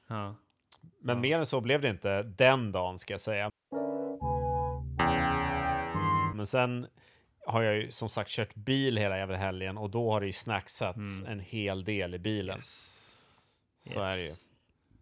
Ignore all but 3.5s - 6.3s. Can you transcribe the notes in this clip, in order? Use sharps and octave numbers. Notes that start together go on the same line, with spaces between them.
D3 C#4 A#4 B4 D5 E5
D2 C3 B4 G#5
E2 C#3 G5
G2 D#3 E3 C6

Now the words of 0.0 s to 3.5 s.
Ja. Men mer än så blev det inte den dagen ska jag säga.